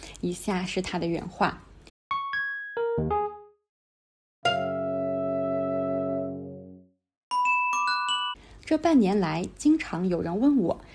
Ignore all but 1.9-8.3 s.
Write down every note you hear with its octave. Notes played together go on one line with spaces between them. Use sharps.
C#6
G#6
A#4
D#2
G#4
F#2 C#3 E5 F5
B5
E7
D6
F#6
F#7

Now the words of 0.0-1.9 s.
：“以下是他的原话。